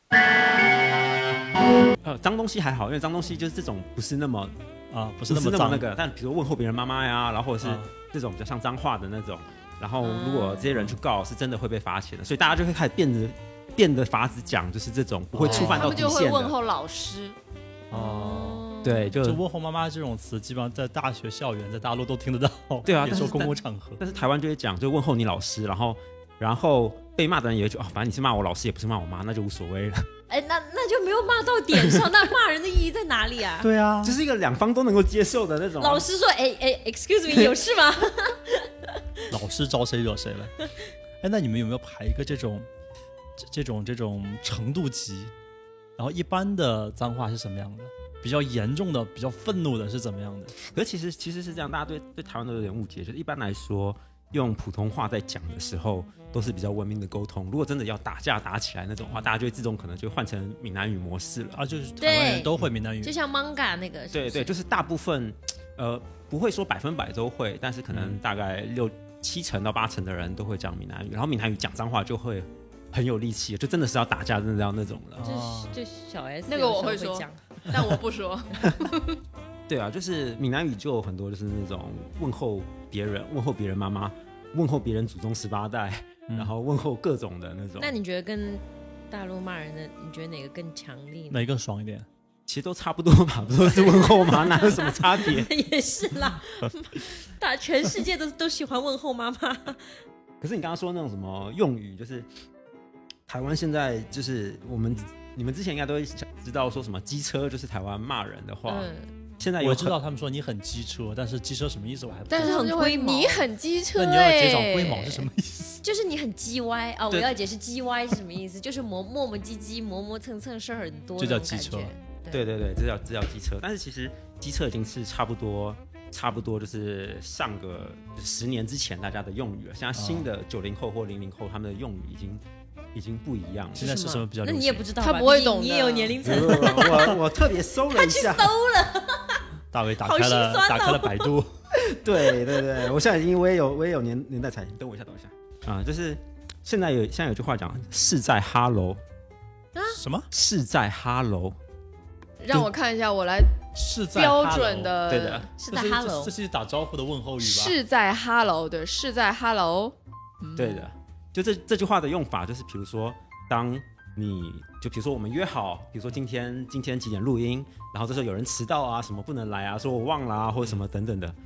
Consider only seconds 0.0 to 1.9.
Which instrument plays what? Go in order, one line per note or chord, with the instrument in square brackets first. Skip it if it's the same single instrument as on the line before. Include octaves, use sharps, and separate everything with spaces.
[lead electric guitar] A3 A#3 [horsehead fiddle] F#5 [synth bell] G#6 A6 B6
[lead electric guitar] C3 G4 [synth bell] C#7
[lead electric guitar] G2 A#5 [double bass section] G#3 B3 [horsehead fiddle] F#4